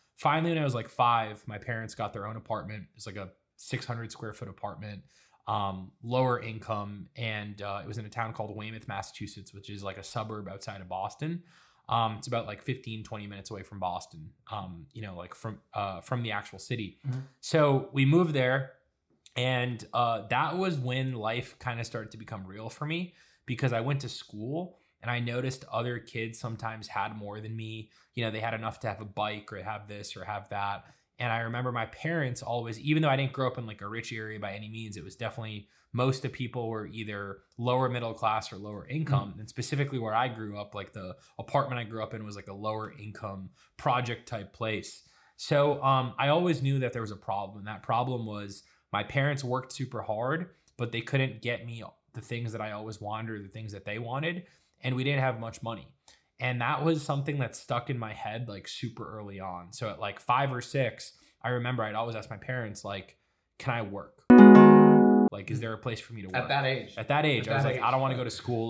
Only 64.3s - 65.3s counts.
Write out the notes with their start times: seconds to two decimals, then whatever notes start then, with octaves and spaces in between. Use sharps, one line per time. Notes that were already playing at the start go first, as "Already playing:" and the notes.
Already playing: B3 C#4 D#4 F#4
64.38 G#3
64.55 D#3